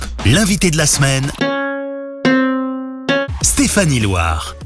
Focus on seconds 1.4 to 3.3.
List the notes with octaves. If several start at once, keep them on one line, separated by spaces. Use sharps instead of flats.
C#4
C4
C#4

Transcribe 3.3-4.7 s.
Stéphanie Loire.